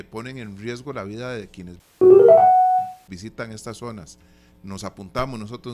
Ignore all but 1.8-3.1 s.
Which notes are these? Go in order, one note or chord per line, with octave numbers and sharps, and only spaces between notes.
F#4
G4
A#4
E5
F#5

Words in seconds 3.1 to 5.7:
visitan estas zonas. Nos apuntamos nosotros